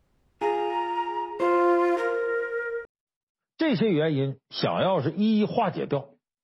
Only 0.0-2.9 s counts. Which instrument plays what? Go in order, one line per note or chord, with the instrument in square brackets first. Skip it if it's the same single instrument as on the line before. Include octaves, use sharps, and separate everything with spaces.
[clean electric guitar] F4 G#4 [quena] A#5
[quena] F4 [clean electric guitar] C5
[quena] A#4